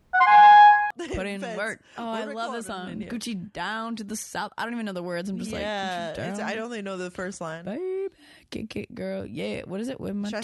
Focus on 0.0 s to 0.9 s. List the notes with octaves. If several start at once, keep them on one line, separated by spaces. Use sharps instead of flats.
F#5
C6
G#5